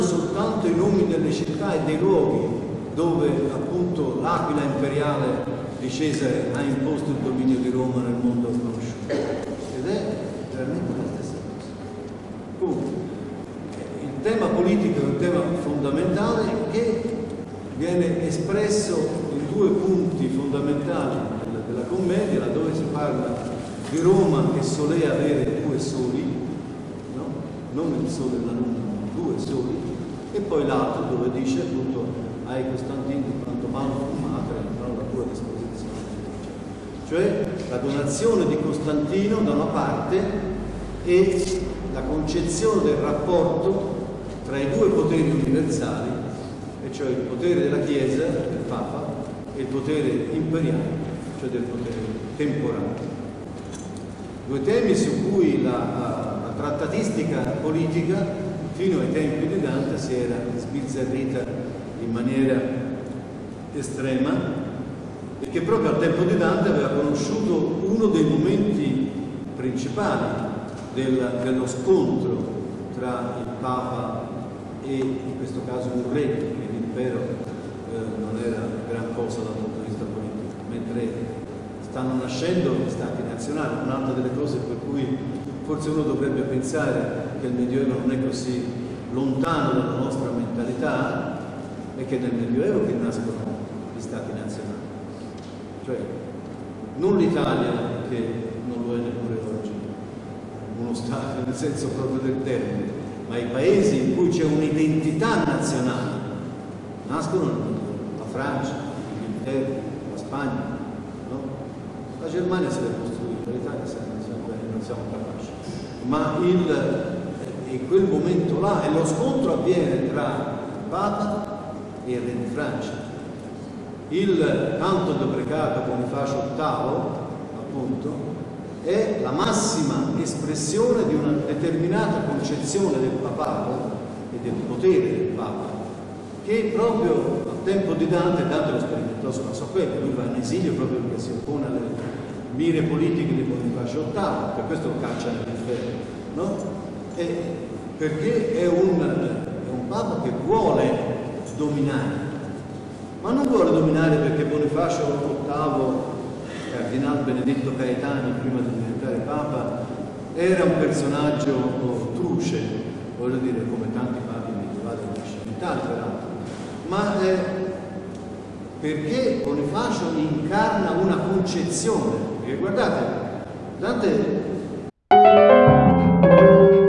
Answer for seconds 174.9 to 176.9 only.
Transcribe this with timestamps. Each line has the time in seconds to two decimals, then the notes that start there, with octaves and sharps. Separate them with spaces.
175.11 G#3 F#5
175.25 E5
175.31 G#3
175.37 D5
175.49 B3 C5
175.67 C#2
175.86 F2
176.05 F2
176.23 E3 C#5
176.31 C5
176.38 G3 C#5
176.59 G3